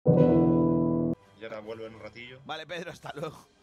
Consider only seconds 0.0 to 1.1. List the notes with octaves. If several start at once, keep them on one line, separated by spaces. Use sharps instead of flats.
E1 E2 D3 B3 B4
B4
E4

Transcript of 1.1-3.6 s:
y ahora vuelvo en un ratillo. Vale, Pedro, hasta luego.